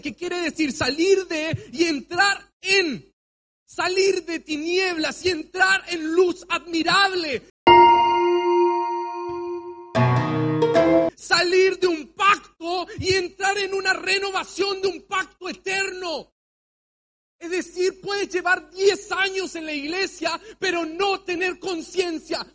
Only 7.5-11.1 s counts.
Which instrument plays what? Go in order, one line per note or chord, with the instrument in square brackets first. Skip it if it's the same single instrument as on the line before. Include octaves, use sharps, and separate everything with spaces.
[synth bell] F4 [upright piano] A#5
[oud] F#2 B2
D#3
A#4
E2 E4 C5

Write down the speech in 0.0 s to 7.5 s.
que quiere decir salir de y entrar en, salir de tinieblas y entrar en luz admirable,